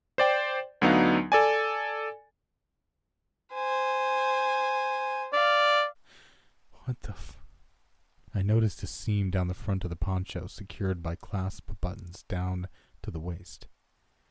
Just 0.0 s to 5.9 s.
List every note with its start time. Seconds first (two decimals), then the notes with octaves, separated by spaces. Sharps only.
0.18 C5 D5 G5
0.81 D2 F#3 B3 D4 D#4 F5
1.32 A4 D5 G#5
3.54 C5 G#5
5.33 D5 F5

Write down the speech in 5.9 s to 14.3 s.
What the f? I noticed a seam down the front of the poncho secured by clasp buttons down to the waist.